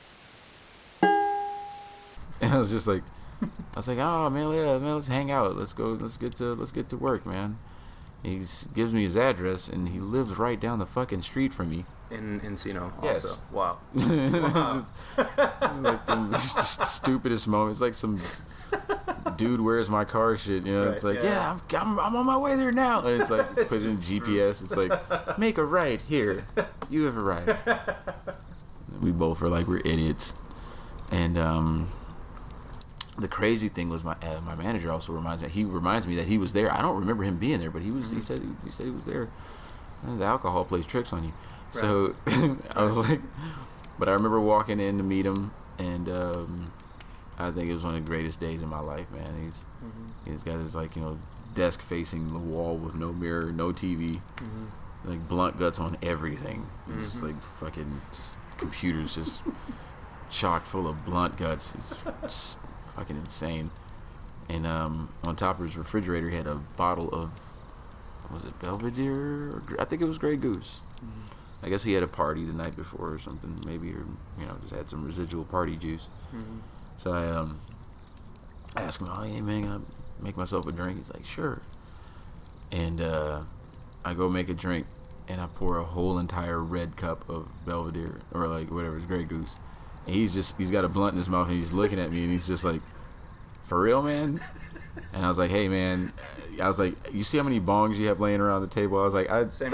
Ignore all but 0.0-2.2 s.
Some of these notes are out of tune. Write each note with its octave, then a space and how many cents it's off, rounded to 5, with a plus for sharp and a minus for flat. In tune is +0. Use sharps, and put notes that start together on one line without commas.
G#4 -40